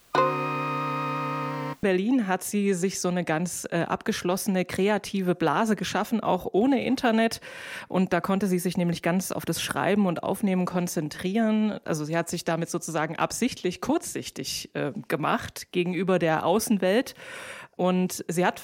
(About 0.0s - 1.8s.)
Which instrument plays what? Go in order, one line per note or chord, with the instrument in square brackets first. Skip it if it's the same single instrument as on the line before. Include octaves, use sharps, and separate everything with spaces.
[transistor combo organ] D3 C4 A#4 [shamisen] F#4 C5 [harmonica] D#6